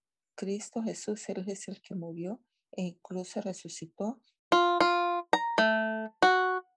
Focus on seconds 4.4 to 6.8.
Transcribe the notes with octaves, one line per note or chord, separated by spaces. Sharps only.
F4
F4
A#5
A3
F#4